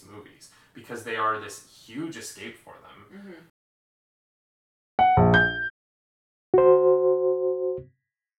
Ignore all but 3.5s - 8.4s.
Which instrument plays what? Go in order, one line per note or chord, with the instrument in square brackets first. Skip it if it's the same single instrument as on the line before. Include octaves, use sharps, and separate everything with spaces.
[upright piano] F#5
A#1
G6
[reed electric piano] F#4 C5